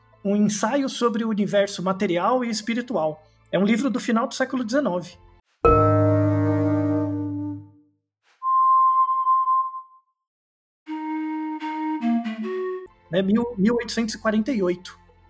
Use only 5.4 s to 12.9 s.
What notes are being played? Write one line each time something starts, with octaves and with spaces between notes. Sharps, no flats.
G#2 D3 D#3 D4 A#4
C6
D#4
D#4
A#3
A3
F#4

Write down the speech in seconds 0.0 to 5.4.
um ensaio sobre o universo material e espiritual. É um livro do final do século XIX,